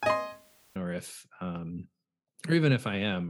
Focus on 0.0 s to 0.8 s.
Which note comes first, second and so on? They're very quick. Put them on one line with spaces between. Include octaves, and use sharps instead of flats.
G#5 D#5 C6